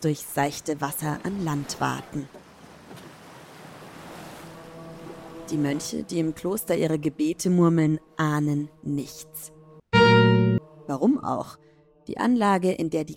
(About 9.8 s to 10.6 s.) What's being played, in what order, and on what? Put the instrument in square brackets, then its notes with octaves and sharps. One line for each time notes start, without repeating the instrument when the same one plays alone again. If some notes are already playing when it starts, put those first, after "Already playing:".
[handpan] A#2 F#3 A3 [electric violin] A#4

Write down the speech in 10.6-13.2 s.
Warum auch? Die Anlage, in der die